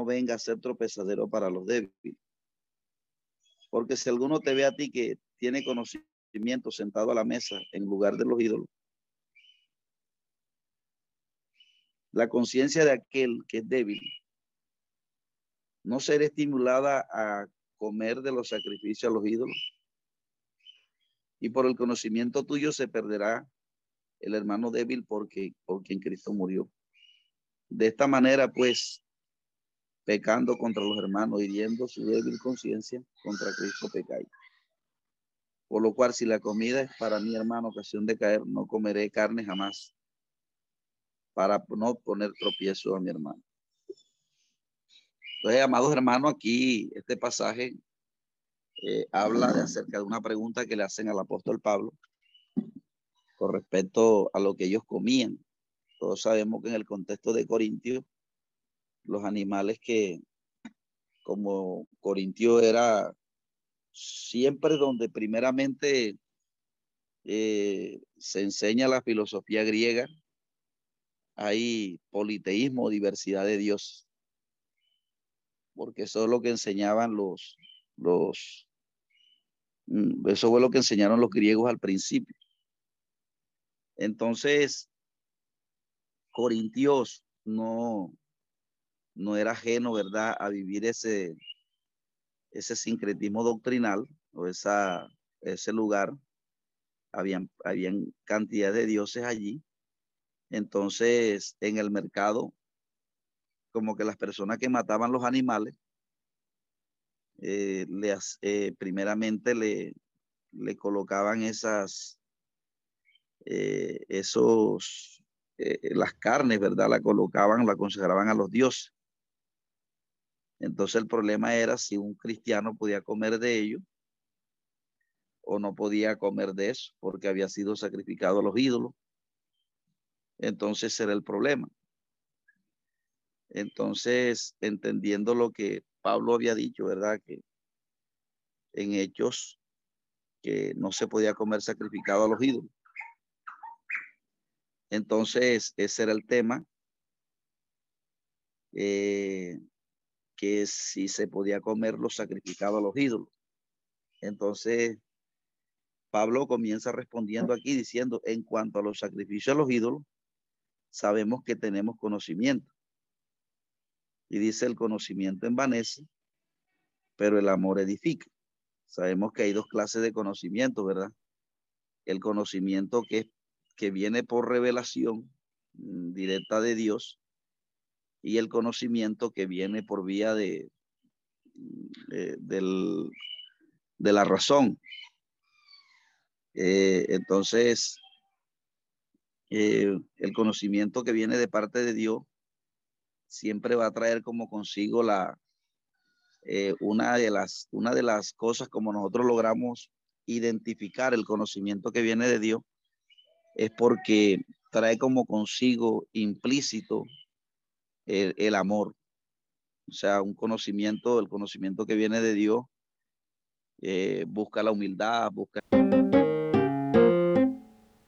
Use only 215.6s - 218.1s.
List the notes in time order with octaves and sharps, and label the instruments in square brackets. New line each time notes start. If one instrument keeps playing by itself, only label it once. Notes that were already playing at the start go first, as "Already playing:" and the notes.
[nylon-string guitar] G3 C4
C4
D#3 C#4
C#3 G4
F3 A#3
C4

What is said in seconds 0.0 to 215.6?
venga a ser tropezadero para los débiles. Porque si alguno te ve a ti que tiene conocimiento sentado a la mesa en lugar de los ídolos, la conciencia de aquel que es débil no será estimulada a comer de los sacrificios a los ídolos. Y por el conocimiento tuyo se perderá el hermano débil porque por quien Cristo murió. De esta manera, pues, pecando contra los hermanos, hiriendo su débil conciencia, contra Cristo pecáis. Por lo cual, si la comida es para mi hermano ocasión de caer, no comeré carne jamás, para no poner tropiezo a mi hermano. Entonces, amados hermanos, aquí este pasaje eh, habla de acerca de una pregunta que le hacen al apóstol Pablo con respecto a lo que ellos comían. Todos sabemos que en el contexto de Corintios, los animales que, como Corintio era siempre donde primeramente eh, se enseña la filosofía griega, hay politeísmo, diversidad de Dios, porque eso es lo que enseñaban los, los, mm, eso fue lo que enseñaron los griegos al principio. Entonces, Corintios no, no era ajeno, ¿verdad?, a vivir ese, ese sincretismo doctrinal o esa, ese lugar. Habían, habían cantidad de dioses allí. Entonces, en el mercado, como que las personas que mataban los animales, eh, eh, primeramente le, le colocaban esas, eh, esos, las carnes, ¿verdad? La colocaban, la consagraban a los dioses. Entonces el problema era si un cristiano podía comer de ello o no podía comer de eso porque había sido sacrificado a los ídolos. Entonces era el problema. Entonces, entendiendo lo que Pablo había dicho, ¿verdad? Que en hechos que no se podía comer sacrificado a los ídolos. Entonces, ese era el tema. Eh, que si se podía comer los sacrificados a los ídolos. Entonces, Pablo comienza respondiendo aquí diciendo, en cuanto a los sacrificios a los ídolos, sabemos que tenemos conocimiento. Y dice, el conocimiento envanece, pero el amor edifica. Sabemos que hay dos clases de conocimiento, ¿verdad? El conocimiento que, que viene por revelación mm, directa de Dios y el conocimiento que viene por vía de, de, la razón. Eh, entonces, eh, el conocimiento que viene de parte de Dios siempre va a traer como consigo la, eh, una, de las, una de las cosas como nosotros logramos identificar el conocimiento que viene de Dios es porque trae como consigo implícito el, amor. O sea, un conocimiento, el conocimiento que viene de Dios, eh, busca la humildad, busca